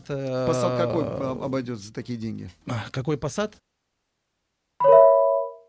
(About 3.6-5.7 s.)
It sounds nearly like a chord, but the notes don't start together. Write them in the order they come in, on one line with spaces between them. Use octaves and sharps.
B5 C#5 A#4 E5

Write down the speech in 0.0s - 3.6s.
э, Passat какой об- обойдется за такие деньги? Какой Passat?